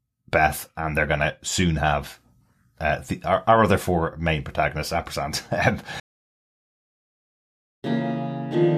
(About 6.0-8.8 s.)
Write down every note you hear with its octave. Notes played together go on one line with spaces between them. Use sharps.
C#3 E3 A#3 A#4
D3 D#3 F3 B3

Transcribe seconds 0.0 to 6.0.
Beth, and they're going to soon have, uh, the, our, our, other four main protagonists, ampersand, um,